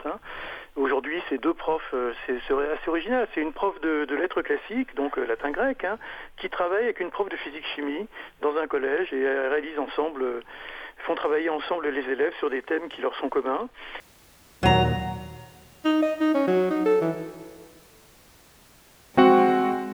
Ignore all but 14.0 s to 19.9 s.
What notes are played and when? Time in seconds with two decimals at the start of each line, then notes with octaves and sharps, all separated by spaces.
14.63 D#2 A#2 F#3 A#5
15.85 D#4
16.02 D#5
16.21 D#4
16.34 C#4
16.47 F#3
16.70 D#4
16.86 A4
17.01 E3
19.17 G#3 C4 F#4 F#5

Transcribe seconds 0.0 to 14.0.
hein. Aujourd'hui, c'est deux profs, euh, c'est assez original. C'est une prof de, de lettres classiques, donc euh, latin-grec, hein, qui travaille avec une prof de physique-chimie dans un collège et réalisent ensemble, font travailler ensemble les élèves sur des thèmes qui leur sont communs.